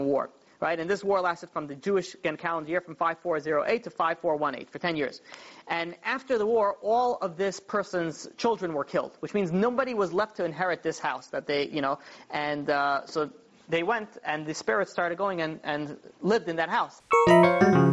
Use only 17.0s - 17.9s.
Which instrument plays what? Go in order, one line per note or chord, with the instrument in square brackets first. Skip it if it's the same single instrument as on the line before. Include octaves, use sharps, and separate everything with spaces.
[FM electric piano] A#4 C#6 E6
[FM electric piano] F3 E5 [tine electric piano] D#5 A#5 B5
[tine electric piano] C5 C#5 F5 [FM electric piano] C#6
[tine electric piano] G3 G#3 [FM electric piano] F#4
[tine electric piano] C#3 F3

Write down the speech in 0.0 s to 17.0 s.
war right? And this war lasted from the Jewish again, calendar year from 5408 to 5418 for 10 years. And after the war, all of this person's children were killed, which means nobody was left to inherit this house that they, you know, and uh, so they went and the spirits started going and, and lived in that house.